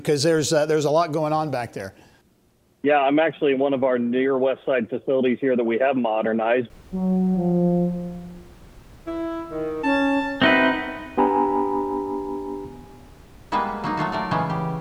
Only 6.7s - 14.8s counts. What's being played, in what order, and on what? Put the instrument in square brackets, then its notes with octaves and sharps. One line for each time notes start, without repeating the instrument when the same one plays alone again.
[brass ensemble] F#3
F3
[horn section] E4
D#3
[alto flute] C#4 [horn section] A5
[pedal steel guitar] C4 D#4 B4 [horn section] F#4 A#4 F#5 [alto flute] E5
[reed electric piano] B3 D4 G4 G#5 A#5 B5
[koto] G3 G#3 A#3 B3 B4
F#3 A#3 D#4
F#3 A3 F4 F#4
A3 A#4 D5
C#3 E3 G#3 B3 C#4
G4